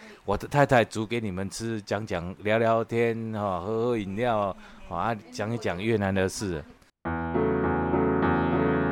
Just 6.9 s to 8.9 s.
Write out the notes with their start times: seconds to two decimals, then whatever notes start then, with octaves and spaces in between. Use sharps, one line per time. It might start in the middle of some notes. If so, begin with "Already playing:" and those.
7.05 E2
7.34 C#3 F#3 A3
7.63 E2
7.93 C#3 F#3 A3
8.22 E2
8.52 C#3 F#3 A3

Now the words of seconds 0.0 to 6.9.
我的太太煮给你们吃，讲讲聊聊天哈、喝喝饮料啊，讲一讲越南的事，